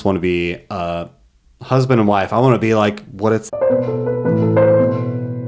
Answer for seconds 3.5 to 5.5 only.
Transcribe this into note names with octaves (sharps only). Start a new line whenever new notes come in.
D5
C5
B2 B4
A4
B4
A2 E3 B4
A4
C5
B4
B2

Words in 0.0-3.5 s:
want to be a husband and wife. I want to be like what it's